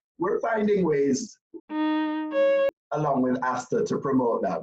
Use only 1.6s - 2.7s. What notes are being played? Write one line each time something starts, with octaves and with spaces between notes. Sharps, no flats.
D#4
C#5